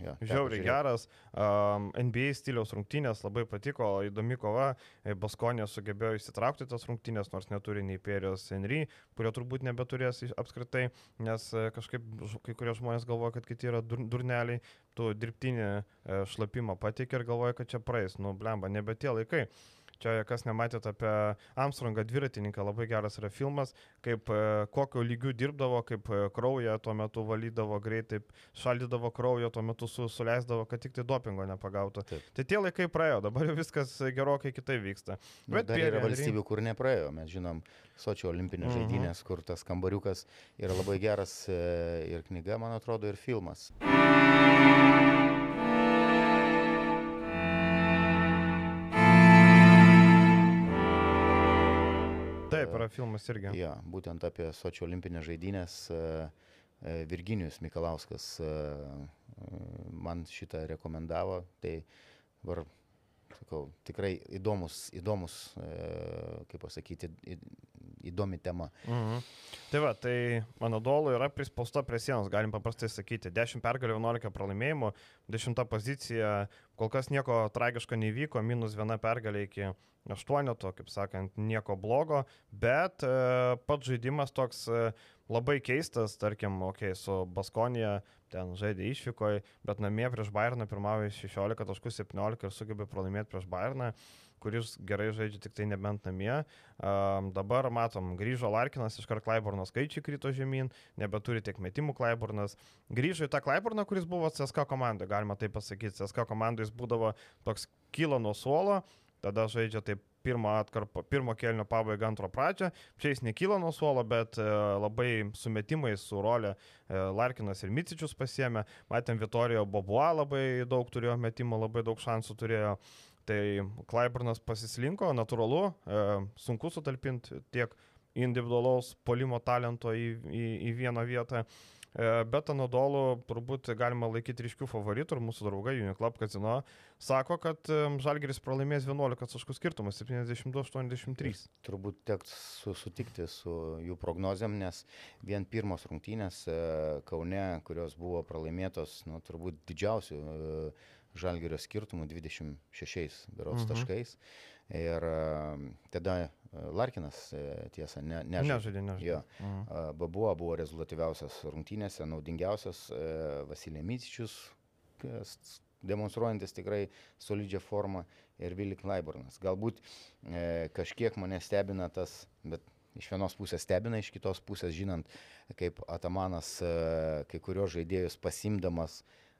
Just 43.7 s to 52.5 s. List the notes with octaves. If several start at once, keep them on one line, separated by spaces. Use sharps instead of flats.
C#3 E3 G3 D4
E3 A#3 D4 A4
F2 E3 A3
A2 F3 A#3 E4 A4
E2 D3 G3